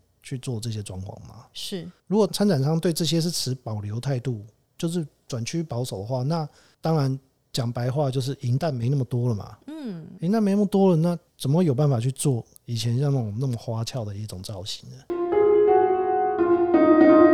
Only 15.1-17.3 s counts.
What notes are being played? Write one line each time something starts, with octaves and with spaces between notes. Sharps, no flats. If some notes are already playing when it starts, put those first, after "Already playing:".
Already playing: F4
G#4
F#4
F4
D#4
D#4
F4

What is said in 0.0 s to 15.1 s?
去做这些装潢吗。是如果参展商对这些是持保留态度，就是转趋保守的话，那当然讲白话就是银弹没那么多了嘛。嗯，银弹没那么多了，那怎么有办法去做以前像那种那么花俏的一种造型呢？